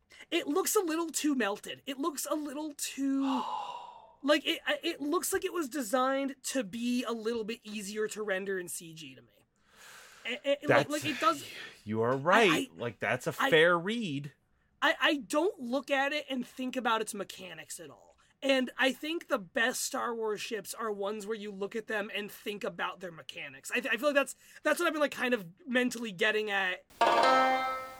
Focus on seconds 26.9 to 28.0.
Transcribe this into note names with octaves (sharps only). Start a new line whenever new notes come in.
A#3
G#3
A#3
D#4
C4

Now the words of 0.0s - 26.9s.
It looks a little too melted. It looks a little too. Like it, it looks like it was designed to be a little bit easier to render in CG to me. It- it- like, That's- like it does. You are right. I- like that's a I- fair read. I, I don't look at it and think about its mechanics at all. And I think the best Star Wars ships are ones where you look at them and think about their mechanics. I, I feel like that's that's what I've been like kind of mentally getting at